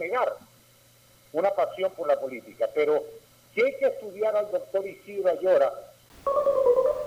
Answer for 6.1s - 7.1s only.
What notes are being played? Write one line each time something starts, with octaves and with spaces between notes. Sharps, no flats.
C#5
D5
C#5
C5
B4
C5
D5